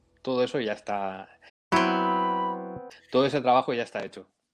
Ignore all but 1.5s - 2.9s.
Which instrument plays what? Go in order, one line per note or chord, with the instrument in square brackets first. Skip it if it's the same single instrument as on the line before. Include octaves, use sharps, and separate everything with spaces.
[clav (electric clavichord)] F#3 E4 [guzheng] B3 C4 [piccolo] B5